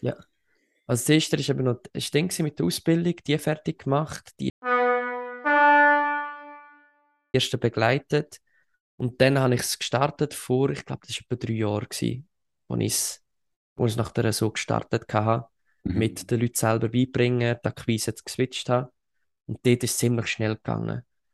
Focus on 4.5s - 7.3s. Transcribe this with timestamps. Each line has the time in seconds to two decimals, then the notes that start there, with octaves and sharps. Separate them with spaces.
4.64 B3
5.46 D4